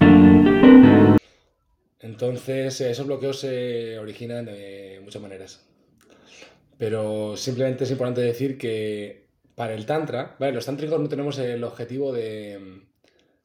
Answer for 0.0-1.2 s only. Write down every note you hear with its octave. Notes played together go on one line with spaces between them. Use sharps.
F#2 D3 A3 A#3 D4 F4
G4
C4 D4 A#4 B4
G#2 D3 A3 D#4 F#4 A4